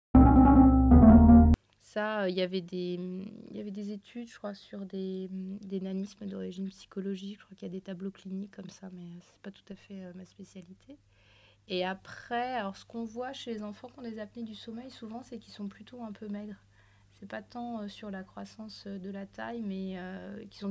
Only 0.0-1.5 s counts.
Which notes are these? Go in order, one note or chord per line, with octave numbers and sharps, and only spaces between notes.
C2 A#2 C4
C#4
C4
C#4
C4
E1 D#2 C#3 B3
A3
A#3
A#3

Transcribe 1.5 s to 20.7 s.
Ça, il y avait des, il y avait des études, je crois, sur des, des nanismes d'origine psychologique. Je crois qu'il y a des tableaux cliniques comme ça, mais c'est pas tout à fait ma spécialité. Et après, alors ce qu'on voit chez les enfants qui ont des apnées du sommeil, souvent, c'est qu'ils sont plutôt un peu maigres. C'est pas tant euh, sur la croissance euh, de la taille, mais euh, qu'ils ont